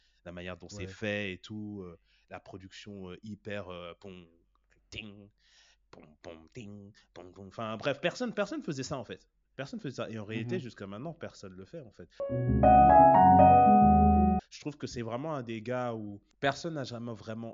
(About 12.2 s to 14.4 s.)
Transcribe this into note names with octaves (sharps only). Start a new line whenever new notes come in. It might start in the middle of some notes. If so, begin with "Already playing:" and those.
Already playing: C#5
B2
C#2
C#3 D#5 F#5
E3
E5 G#5
C#3
F#2 F#5 A#5
C#3
D#5 F#5
B3
G#3
D#2
G#3
F#3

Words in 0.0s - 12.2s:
La manière dont c'est fait et tout, euh, la production euh, hyper euh, pom, ting, pom, pom, ting, pom, pom. Enfin bref, personne personne faisait ça en fait. Personne faisait ça. Et en réalité, Mhm. jusqu'à maintenant, personne le fait en fait.